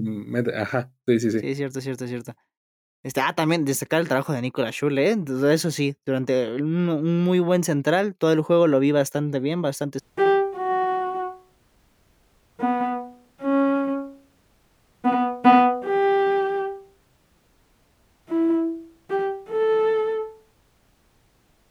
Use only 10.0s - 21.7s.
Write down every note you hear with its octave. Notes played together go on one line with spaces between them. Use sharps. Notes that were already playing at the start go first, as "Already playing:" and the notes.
G4
F#4
B3
C#4
B3
B3
G4
E4
G4
A4